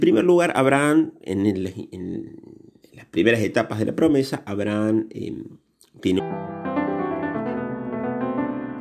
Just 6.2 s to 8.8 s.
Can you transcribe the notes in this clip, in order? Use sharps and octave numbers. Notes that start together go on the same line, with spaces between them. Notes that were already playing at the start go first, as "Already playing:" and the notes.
Already playing: E3 G4
G2
E3
G2 C4
D4
E3
G4
G2 F#4
E4
E3
D4
C2 A3
B3
B2
B3
C2
B2
A3
C2 B3
B2 C4
C2 D4
B2